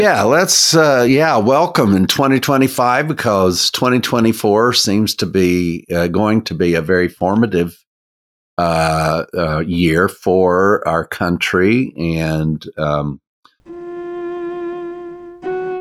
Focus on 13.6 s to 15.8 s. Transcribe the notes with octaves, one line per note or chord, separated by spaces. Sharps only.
F4
F#4